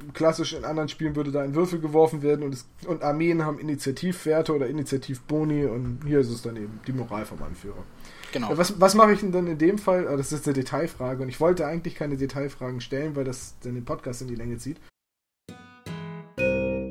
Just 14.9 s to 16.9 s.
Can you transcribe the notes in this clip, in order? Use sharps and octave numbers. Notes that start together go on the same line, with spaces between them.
B3
E3 G#3
C2 G#2 A#4 C5 D#7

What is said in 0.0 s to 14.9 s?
klassisch in anderen Spielen würde da ein Würfel geworfen werden und, es, und Armeen haben Initiativwerte oder Initiativboni und hier ist es dann eben die Moral vom Anführer. Genau. Was, was mache ich denn dann in dem Fall? Ah, das ist eine Detailfrage und ich wollte eigentlich keine Detailfragen stellen, weil das dann den Podcast in die Länge zieht.